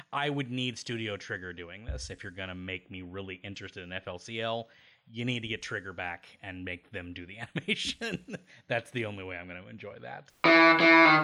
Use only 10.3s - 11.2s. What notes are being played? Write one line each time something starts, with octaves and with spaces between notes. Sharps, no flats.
E3
E3
D#3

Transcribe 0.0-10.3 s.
I would need Studio Trigger doing this if you're gonna make me really interested in FLCL. You need to get Trigger back and make them do the animation. that's the only way I'm going to enjoy that.